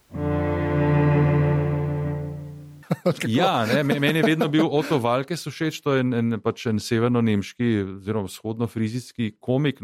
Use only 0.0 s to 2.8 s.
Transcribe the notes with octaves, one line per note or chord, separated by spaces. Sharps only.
F2 D3